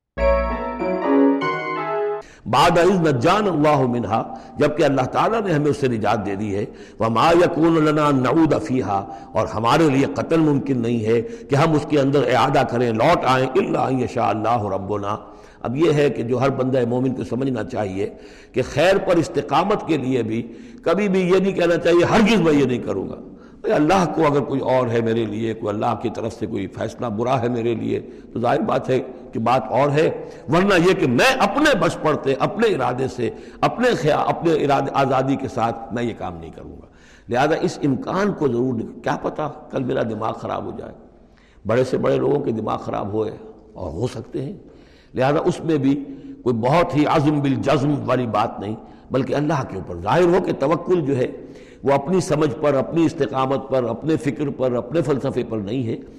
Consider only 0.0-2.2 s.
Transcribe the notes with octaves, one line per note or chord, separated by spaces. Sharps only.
A#1 C#5 E5 A#5 D7
B3 A4 E5 A5 A#5
F#3 E4 F4 D7
C#4 G#4 B4 D5 A#5
D#3 F#4 C6 F#6 C#7
G#4 E5 A5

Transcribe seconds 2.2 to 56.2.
بعد عز نجان اللہ منہا جبکہ اللہ تعالیٰ نے ہمیں اس سے نجات دے دی ہے۔ وہ ما یقون لنا نعود فیحا اور ہمارے لیے قتل ممکن نہیں ہے کہ ہم اس کے اندر اعادہ کریں۔ لوٹ آئیں اللہ شاء اللہ ربنا۔ اب یہ ہے کہ جو ہر بندہ مومن کو سمجھنا چاہیے کہ خیر پر استقامت کے لیے بھی کبھی بھی یہ نہیں کہنا چاہیے ہرگز میں یہ نہیں کروں گا۔ اللہ کو اگر کوئی اور ہے میرے لیے، کوئی اللہ کی طرف سے کوئی فیصلہ برا ہے میرے لیے، تو ظاہر بات ہے کہ بات اور ہے۔ ورنہ یہ کہ میں اپنے بس پڑتے اپنے ارادے سے، اپنے خیال، اپنے ارادے، آزادی کے ساتھ میں یہ کام نہیں کروں گا۔ لہذا اس امکان کو ضرور کیا پتا کل میرا دماغ خراب ہو جائے۔ بڑے سے بڑے لوگوں کے دماغ خراب ہوئے اور ہو سکتے ہیں۔ لہذا اس میں بھی کوئی بہت ہی عزم بالجزم والی بات نہیں، بلکہ اللہ کے اوپر ظاہر ہو کہ توکل جو ہے وہ اپنی سمجھ پر، اپنی استقامت پر، اپنے فکر پر، اپنے فلسفے پر نہیں ہے،